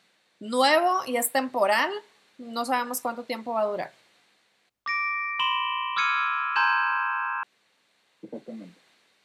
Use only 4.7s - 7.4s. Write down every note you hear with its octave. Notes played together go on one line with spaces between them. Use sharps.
D6 A#6 D7
B5 C6 E7 F#7 G7
D6 E6 F6 G#6 C#7 D#7
G#5 A#5 C6 G6 G#6 E7